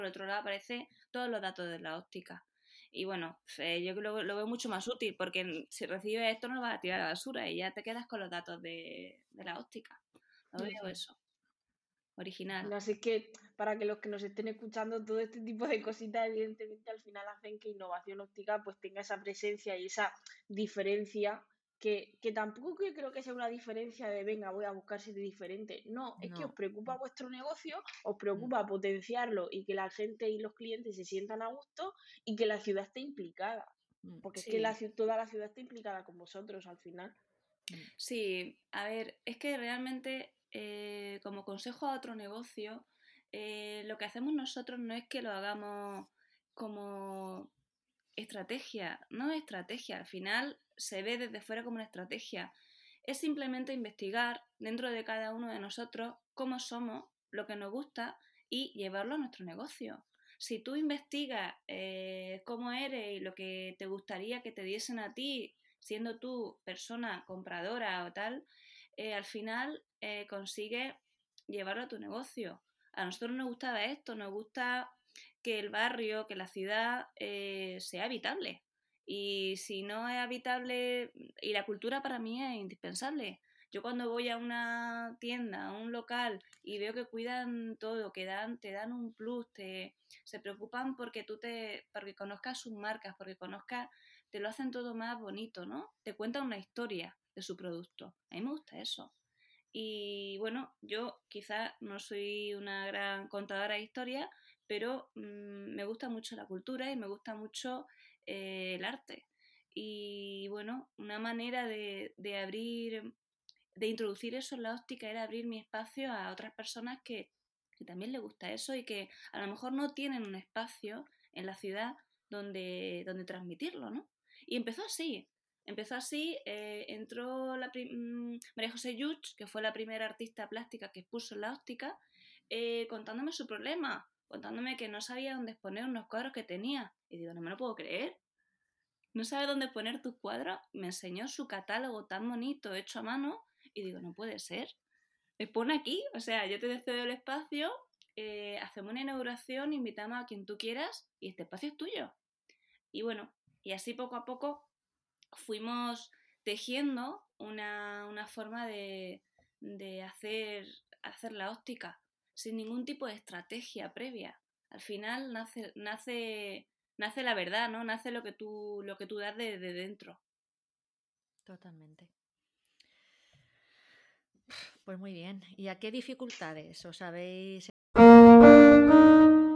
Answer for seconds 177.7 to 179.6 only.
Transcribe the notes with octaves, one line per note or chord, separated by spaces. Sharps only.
A#3
D4
D#4